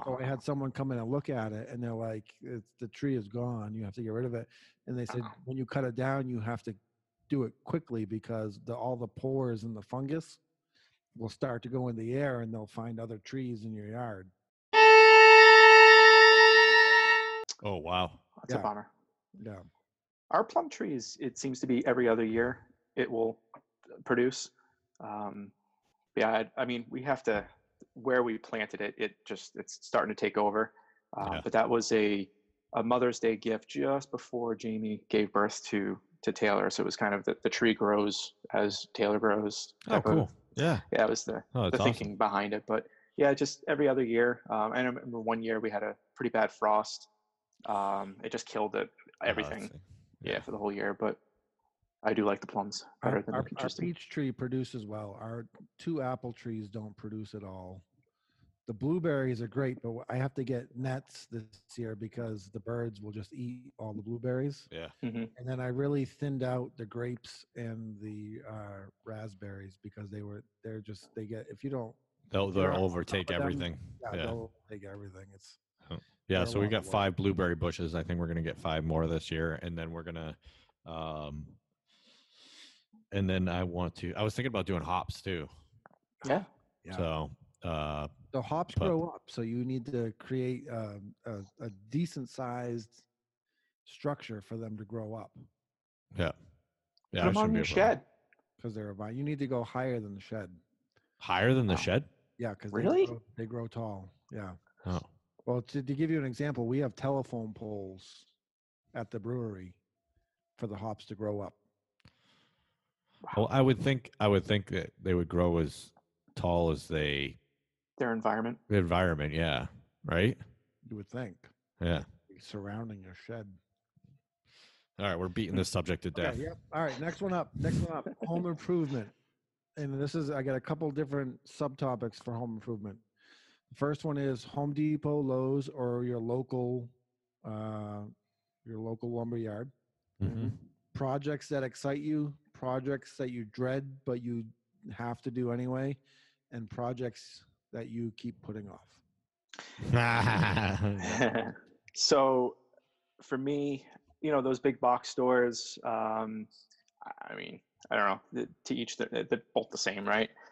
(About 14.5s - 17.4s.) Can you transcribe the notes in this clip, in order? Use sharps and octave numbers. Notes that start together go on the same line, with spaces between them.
A4 A#5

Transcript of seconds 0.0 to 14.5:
So I had someone come in and look at it, and they're like, it's, "The tree is gone. You have to get rid of it." And they said, Oh. when you cut it down, you have to do it quickly because the all the pores and the fungus will start to go in the air, and they'll find other trees in your yard.